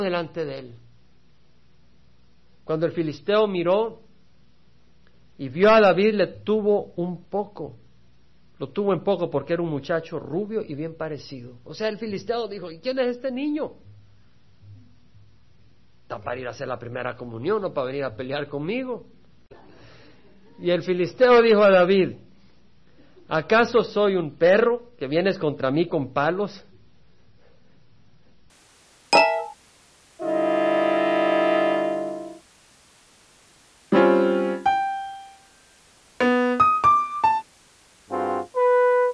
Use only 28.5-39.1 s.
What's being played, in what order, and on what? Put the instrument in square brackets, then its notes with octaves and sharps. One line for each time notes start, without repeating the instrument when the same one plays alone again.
[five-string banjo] A#4 E5 [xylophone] G#5 A5
[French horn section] D3 G3 E4 F4 D#5
[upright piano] G3 C4 C#4 F4
G5
B3
D#6
D6
A5
[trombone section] G2 C4 F4 F#4 G#4
B4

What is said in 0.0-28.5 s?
delante de él. Cuando el filisteo miró y vio a David, le tuvo un poco. Lo tuvo en poco porque era un muchacho rubio y bien parecido. O sea, el filisteo dijo, ¿y quién es este niño? para ir a hacer la primera comunión o para venir a pelear conmigo. Y el filisteo dijo a David, ¿acaso soy un perro que vienes contra mí con palos?